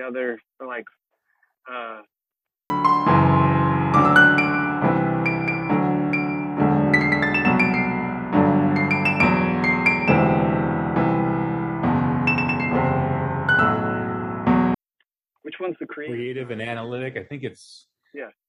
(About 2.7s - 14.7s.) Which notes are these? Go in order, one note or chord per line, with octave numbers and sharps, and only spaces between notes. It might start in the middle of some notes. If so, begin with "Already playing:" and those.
Already playing: D2 D3 F#3 B5
C6
F#1 F#2 E3
D2 D3 F#3 D6
E6
F#6
D7
C2 C3 E3
D7
D7
D2 D3 F#3
D7
E1 D2 D3 F#3
B6
C7
B6
A6
E7
C2 B2 F#3 E7
D7
C7
G1 G2 D3 F#3
C7
D7
E7
E2 B2 F#3 D7
C7
D7
E1 D2 C3 E3 E7
C2 C3 E3
F#1 E2 B2
E7
E7
E7
C7
F#1 E2 C3
F#6
B1 A2 F#3 E6
E2 B2 F#3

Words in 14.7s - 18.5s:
which one's the creative? Creative and analytic. I think it's yeah.